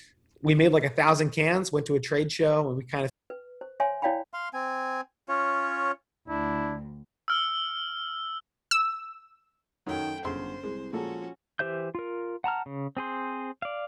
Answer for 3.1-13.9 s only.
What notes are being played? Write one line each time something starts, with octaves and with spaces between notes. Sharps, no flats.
B4
C5
C#5 E5 G#5 C6
E4 C#5 D5 F5 G5 B5
F5 C6
C4 G#5
C#4 F4 C#5
D2 D4 E4
E6 F6
E6
F#2 D#3 F#3 A3 G5
G1 F#2 C#3 C5 C6
C2 G#3
A#2 F3 G#3 C#4 F#4 A4
E3 G4 C5 E5 G6
F4 A#4
F#5 A5 A#5 F6
C#3
C4 G#4 C5
D5 F5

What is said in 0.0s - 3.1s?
we made like a thousand cans, went to a trade show, and we kind of